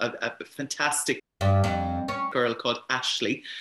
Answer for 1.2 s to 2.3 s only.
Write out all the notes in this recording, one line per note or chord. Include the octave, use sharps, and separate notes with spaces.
G2
F2
C#4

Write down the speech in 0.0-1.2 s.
a, a fantastic